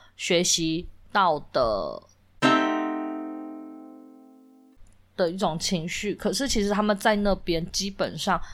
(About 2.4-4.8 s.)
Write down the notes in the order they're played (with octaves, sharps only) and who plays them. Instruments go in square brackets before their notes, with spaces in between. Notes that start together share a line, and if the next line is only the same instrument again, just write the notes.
[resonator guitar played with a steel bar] A3 C4 D#4 G4 E5 F#5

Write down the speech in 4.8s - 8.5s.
的一种情绪，可是其实他们在那边基本上